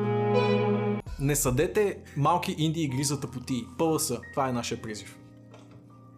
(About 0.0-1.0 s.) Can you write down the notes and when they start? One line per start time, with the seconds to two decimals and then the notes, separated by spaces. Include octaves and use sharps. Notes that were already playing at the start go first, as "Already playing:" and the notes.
Already playing: A#2 G#3
0.34 B4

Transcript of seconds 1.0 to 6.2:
Не съдете малки инди игри за тъпоти. ПЛС. Това е нашия призив.